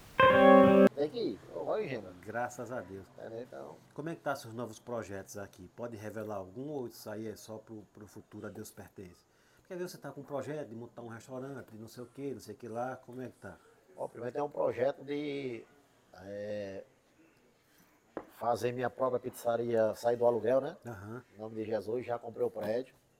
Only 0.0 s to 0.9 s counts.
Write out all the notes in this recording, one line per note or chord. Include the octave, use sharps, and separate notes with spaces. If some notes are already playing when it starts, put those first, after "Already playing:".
C5
G3 C4 C#5
G3 C4